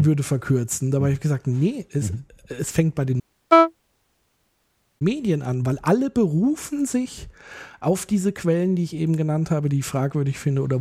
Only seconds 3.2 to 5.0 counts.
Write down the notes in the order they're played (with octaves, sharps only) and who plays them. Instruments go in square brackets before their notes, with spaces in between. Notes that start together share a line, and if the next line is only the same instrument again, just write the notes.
[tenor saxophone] E4